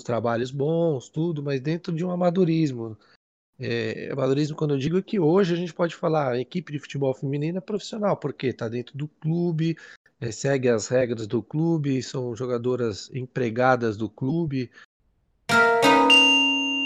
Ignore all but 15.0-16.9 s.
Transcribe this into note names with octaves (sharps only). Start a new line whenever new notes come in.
A#3 A#4 E5
C#4 D#4 B4
F7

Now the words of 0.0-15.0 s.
trabalhos bons, tudo, mas dentro de um amadorismo. É, amadorismo, quando eu digo é que hoje a gente pode falar equipe de futebol feminino é profissional, porque está dentro do clube, é, segue as regras do clube, são jogadoras empregadas do clube.